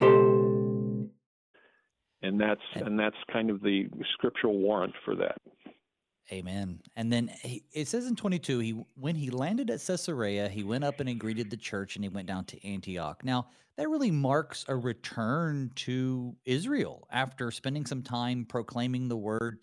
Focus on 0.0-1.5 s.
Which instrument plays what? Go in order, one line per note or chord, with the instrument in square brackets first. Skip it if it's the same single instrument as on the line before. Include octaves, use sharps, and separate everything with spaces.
[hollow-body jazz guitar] C#2 B2 G4 A4 C5